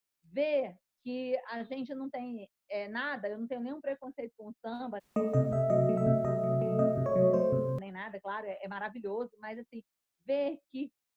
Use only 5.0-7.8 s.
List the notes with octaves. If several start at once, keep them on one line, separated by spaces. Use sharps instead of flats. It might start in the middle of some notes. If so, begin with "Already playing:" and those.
A3 D#5
C3 D#5
C3 E5
F#3 D#5
A3
E5
C3
C3 D#5
F#3
A3
C3 D#5
C3
C#5
F#3
A3 C5
C3